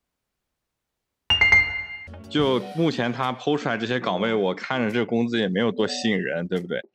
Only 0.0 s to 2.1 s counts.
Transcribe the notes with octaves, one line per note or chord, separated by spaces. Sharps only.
F7
C7
C7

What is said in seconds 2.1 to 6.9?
就目前他抛出来这些岗位，我看着这工资也没有多吸引人，对不对？